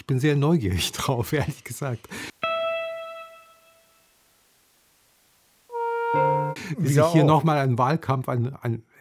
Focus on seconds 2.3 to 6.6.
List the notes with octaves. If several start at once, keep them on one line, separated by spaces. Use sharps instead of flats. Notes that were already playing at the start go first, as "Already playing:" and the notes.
E5
A#4
D3 C5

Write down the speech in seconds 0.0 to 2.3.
Ich bin sehr neugierig drauf, ehrlich gesagt,